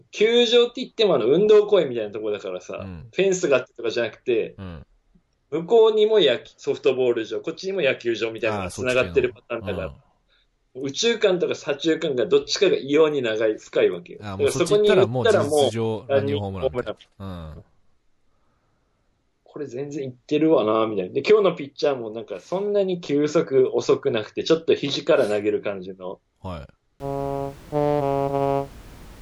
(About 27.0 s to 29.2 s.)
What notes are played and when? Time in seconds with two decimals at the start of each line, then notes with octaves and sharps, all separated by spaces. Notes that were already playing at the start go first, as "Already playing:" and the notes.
Already playing: C#3
27.72 D3
28.01 C#3
28.29 C#3